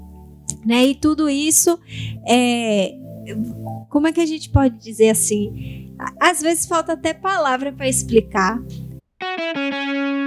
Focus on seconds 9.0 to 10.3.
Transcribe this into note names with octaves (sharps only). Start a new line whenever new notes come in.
F#4
E4
C#4
C#4